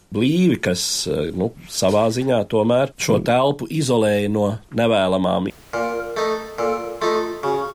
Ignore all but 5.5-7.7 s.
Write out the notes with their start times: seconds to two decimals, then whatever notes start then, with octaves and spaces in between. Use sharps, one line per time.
5.74 A#2 A#4
6.17 A3 D#4
6.59 A#2 A4
7.01 A3 D#4 F4
7.43 C#3 F#4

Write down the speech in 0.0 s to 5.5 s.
blīvi, kas eh, nu, savā ziņā tomēr šo telpu izolēja no nevēlamām